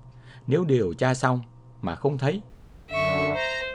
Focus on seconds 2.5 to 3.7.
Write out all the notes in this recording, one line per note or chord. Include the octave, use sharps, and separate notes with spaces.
F#2 D3 E5 C#6
C5 A#5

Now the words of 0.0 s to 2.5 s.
Nếu điều tra xong mà không thấy